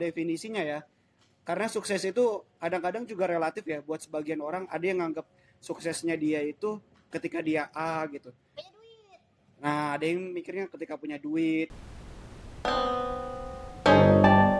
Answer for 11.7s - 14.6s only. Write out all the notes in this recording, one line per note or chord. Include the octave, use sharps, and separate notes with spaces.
B3 C4
G1 G2 C#4 D#4 A4 C5 C#5
G4 D5 A5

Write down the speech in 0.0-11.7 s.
definisinya ya karena sukses itu kadang-kadang juga relatif ya buat sebagian orang ada yang nganggap suksesnya dia itu ketika dia A gitu Punya duit. nah ada yang mikirnya ketika punya duit